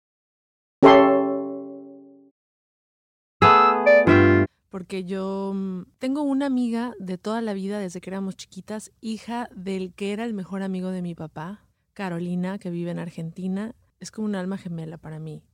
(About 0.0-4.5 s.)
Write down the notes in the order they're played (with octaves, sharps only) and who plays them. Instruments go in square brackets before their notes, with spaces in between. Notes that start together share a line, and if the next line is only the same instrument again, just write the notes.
[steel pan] C#4 G4 A4 C#5 E5 C6
[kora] A3 B3 G#4 [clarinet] E6
[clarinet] D5
[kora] G2 E5 G5 [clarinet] F4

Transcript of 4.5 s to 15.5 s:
Porque yo mm, tengo una amiga de toda la vida desde que éramos chiquitas, hija del que era el mejor amigo de mi papá, Carolina, que vive en Argentina. Es como un alma gemela para mí.